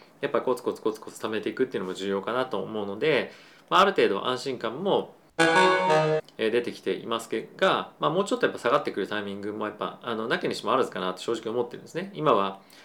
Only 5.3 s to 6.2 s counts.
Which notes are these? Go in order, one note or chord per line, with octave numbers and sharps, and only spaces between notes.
E3
F#3
D#3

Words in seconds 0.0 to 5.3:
やっぱりコツコツコツコツ貯めていくっていうのも重要かなと思うので、まあ、ある程度安心感も